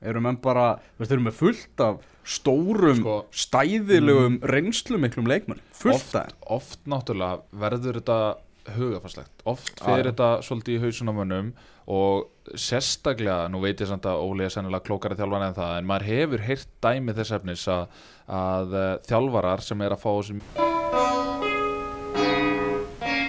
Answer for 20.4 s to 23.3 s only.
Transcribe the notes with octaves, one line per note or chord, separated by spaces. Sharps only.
E4 D5
B3 C#4
G#4
G2 C#3 G#4
A#3 C#4